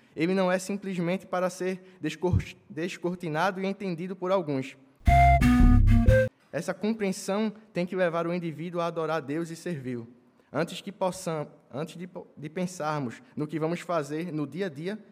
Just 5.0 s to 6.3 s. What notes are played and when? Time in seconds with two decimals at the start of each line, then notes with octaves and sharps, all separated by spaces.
5.07 C2 F5
5.41 B1 B3
5.60 D1 G#2
5.88 A#3
6.07 A2 C5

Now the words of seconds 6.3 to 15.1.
Essa compreensão tem que levar o indivíduo a adorar a Deus e servi-lo. Antes, que possam, antes de, de pensarmos no que vamos fazer no dia a dia,